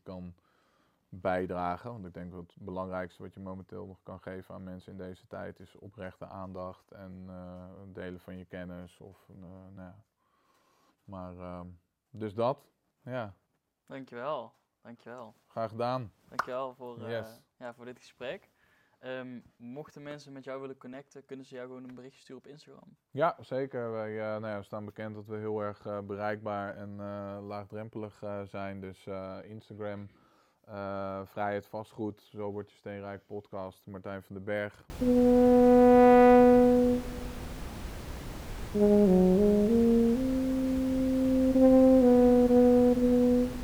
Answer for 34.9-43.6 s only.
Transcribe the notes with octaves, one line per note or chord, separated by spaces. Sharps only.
B3
G#3
F#3
G#3
A#3
C4
C4
B3
B3
B3